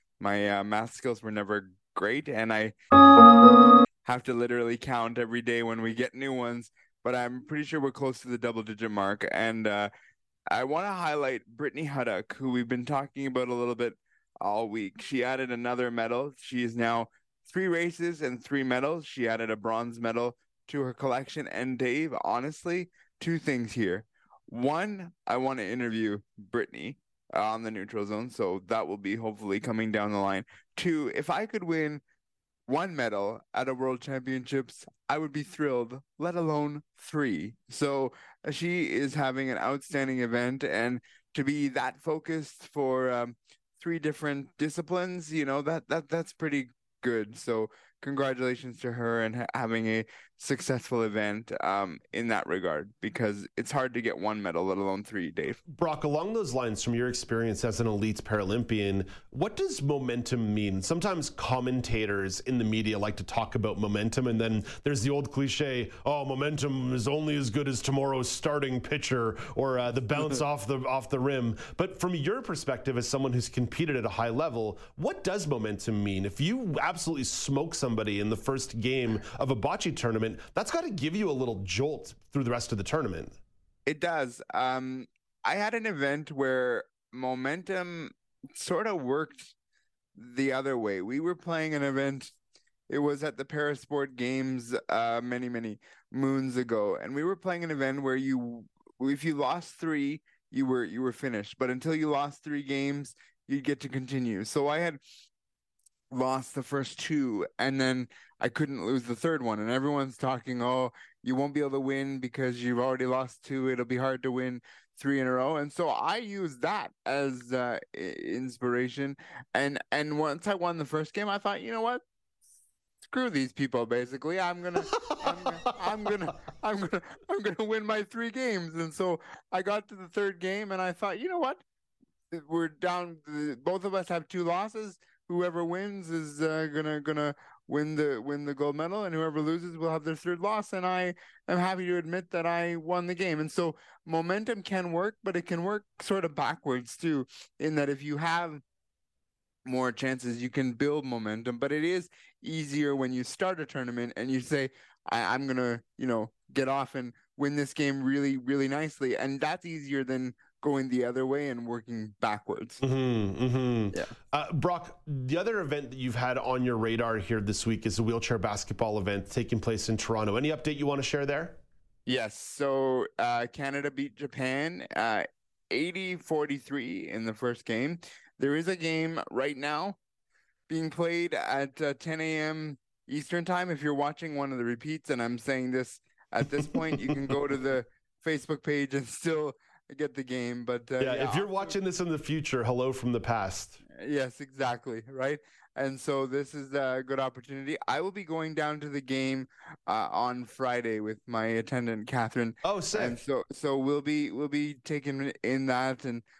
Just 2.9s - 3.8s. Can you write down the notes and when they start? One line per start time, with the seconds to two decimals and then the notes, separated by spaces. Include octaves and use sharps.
2.91 C#4 D#6
3.17 A#3
3.43 B3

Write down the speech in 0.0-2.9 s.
My uh, math skills were never great, and I